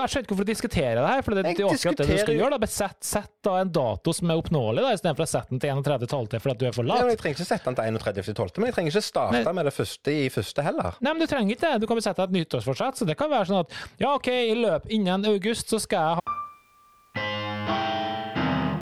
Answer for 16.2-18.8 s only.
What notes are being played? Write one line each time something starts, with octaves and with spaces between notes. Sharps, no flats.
D6
G#2 C5 B6
G#2 E4 A4 E5 G5 C#6
E2 C3 D#3 E3 G3 F4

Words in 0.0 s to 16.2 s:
Jeg skjønner ikke hvorfor du diskuterer det her, for det, det er akkurat det du skal gjøre. da. Sett, sett da en dato som er oppnåelig, da, istedenfor å sette den til 31.12. fordi at du er for ja, lat. jeg trenger ikke sette den til 31.12., men jeg trenger ikke starte Nei. med det første i første heller. Nei, men du trenger ikke det. Du kan jo sette et nyttårsforsett. Så det kan være sånn at ja, ok, i løp innen august så skal jeg